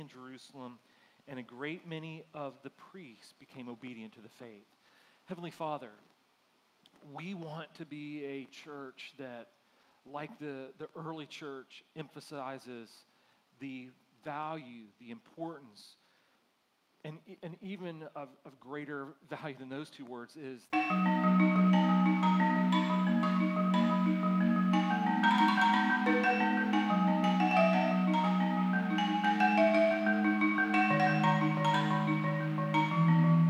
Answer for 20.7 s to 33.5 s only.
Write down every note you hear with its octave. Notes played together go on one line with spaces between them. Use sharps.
D#4 F#5
F#3
B3
F#3
D#4
F#3
B3 G#5
F#3
D#4
F#3 A#5
B3
F#3
D#4 B5
F#3
A#3
F#3 C#6
D#4
F#3
A#3 B5
F#3
D#4
F#3
A#3
F#3
D#4 G#5
G#3
B3
G#3 A#5
B5
D#4 A#5
C#6
G#3 A#5
B3 B5
G#3
D#4 B4
G#3 F#5
B3
G#3
D#4 G#5
F#3
B3
F#3 G#5
D#4 F#5
F#5
F#3 E5
B3 F#5
F#3
D#4
A#5
F#3 G#5
B3
F#3
G#3
D#4
G#5
D#4
G#3 G#5
G#3 F#5
D#4 E5
D#4 E5
G#3
G#3
D#4
D#4
G#3
D#4 F#5
D#3
F#5
G#3
D#3 A#5
D#4
D#3
A#5
G#3 B5
D#3
D#4
D#3
G#3
D#3
D#4 A#5
E3
B3
E3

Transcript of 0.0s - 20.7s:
in Jerusalem, and a great many of the priests became obedient to the faith. Heavenly Father, we want to be a church that, like the, the early church, emphasizes the value, the importance, and, and even of, of greater value than those two words is